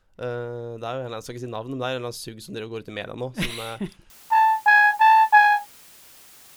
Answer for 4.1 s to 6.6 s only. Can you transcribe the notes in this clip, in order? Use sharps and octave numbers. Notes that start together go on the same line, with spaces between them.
A5
G#5
A5
G#5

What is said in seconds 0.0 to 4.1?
Uh, det er jo en, jeg skal ikke si navn, men det er en eller annen sugg som dere går ut i media nå, som uh,